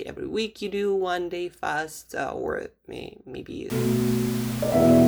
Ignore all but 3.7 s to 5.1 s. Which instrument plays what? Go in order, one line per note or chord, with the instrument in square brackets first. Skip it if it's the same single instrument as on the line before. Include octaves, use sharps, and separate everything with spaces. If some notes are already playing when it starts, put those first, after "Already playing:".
Already playing: [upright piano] B2 A3
D5
E2 B2 B3 E5